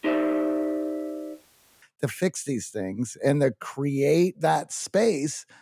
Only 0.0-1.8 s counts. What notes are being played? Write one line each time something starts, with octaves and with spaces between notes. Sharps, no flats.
D#4 G4 C5 D5 E5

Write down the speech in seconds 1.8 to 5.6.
to fix these things and to create that space